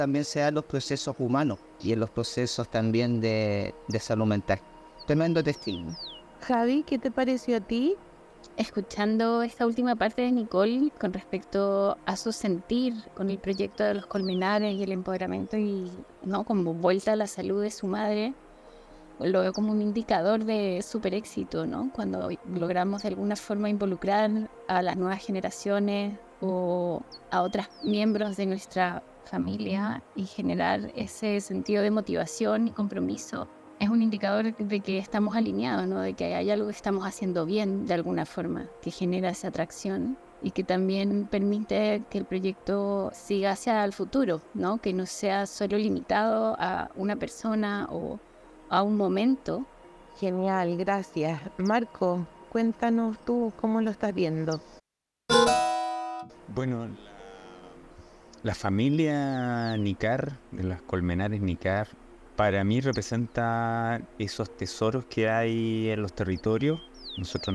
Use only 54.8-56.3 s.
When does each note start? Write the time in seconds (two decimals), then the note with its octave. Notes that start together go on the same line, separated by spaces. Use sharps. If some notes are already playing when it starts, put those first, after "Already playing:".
55.30 A#3 F4 G#4 B4
55.46 E4 D#5 F#5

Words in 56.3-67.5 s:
Bueno, la familia Nicar, de las colmenares Nicar, para mí representa esos tesoros que hay en los territorios. Nosotros